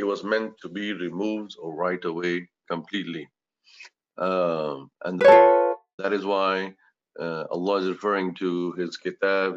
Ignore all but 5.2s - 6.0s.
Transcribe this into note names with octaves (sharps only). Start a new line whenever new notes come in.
F4 A4 B4 C#5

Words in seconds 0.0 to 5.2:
it was meant to be removed or wiped away completely. Um, and